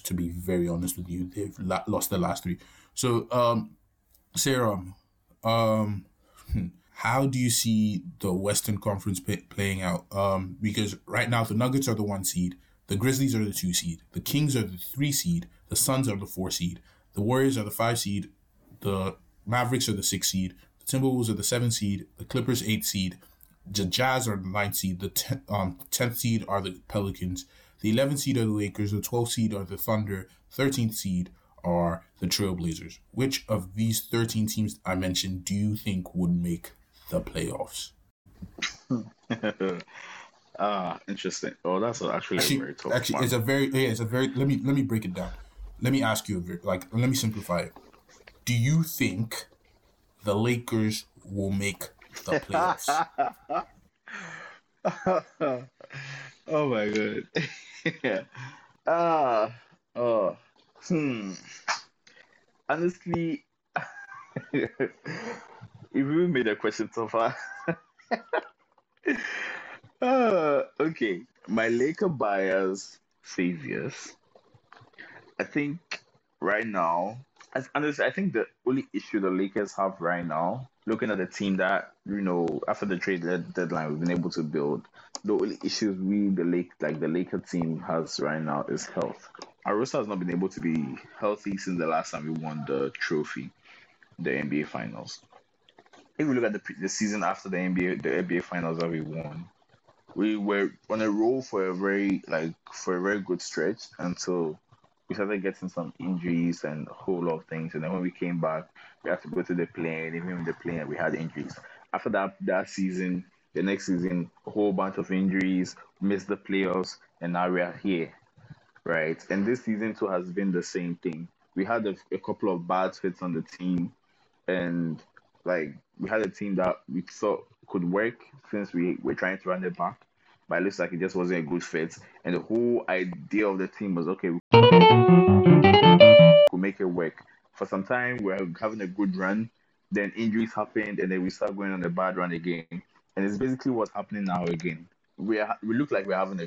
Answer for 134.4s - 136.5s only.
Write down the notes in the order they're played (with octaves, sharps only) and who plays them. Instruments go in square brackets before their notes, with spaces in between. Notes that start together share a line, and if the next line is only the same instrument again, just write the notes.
[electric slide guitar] A#2 A#4
B4
F3 A#4
A4
A#2 F#4
F3
G2
D3 F3
G2 G4
G#4
D3 F3 A4
A2 D5
E3